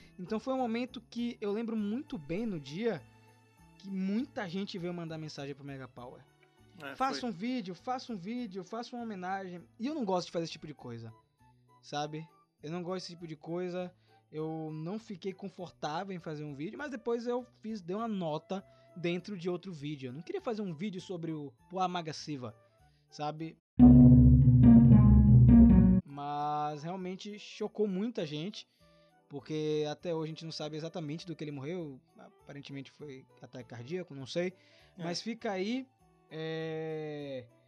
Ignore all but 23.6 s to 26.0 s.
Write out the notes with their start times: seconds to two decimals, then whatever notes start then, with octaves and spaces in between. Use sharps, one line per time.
23.79 C#2 B3
24.00 B2
24.21 C#2
24.42 B2
24.63 C#2 A#3
24.85 B2
24.92 G#3
25.05 C#2
25.27 B2
25.48 B1 A#3
25.69 A#2 F#3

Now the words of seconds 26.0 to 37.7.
Mas realmente chocou muita gente, porque até hoje a gente não sabe exatamente do que ele morreu. Aparentemente foi ataque cardíaco, não sei. É. Mas fica aí é,